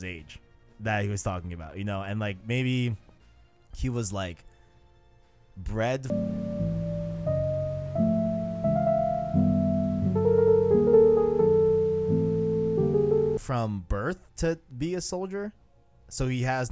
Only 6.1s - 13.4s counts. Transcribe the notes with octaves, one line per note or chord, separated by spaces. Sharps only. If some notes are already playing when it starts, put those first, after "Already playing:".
Already playing: G#2 D#3 F#3 A3 C4 D5
A1 G#2 E3
G1 F#2 C#3 D#5
G#2 F3 A3 E5
D#2 C#3 E3 G#3 E5
F5
E5
F#2 D#3 G3 B3
G2 D3 F#3
A4
A#4
A#4
A4
D#2 D#3 G3 A#3 G#4
A#4
A4
G#4
F#2 D#3 F#3 A4
G#2 E3 A3 C4
F2 D3 G3 A#3 G4
G#4
A4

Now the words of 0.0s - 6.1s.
age that he was talking about. You know, and like maybe he was like bred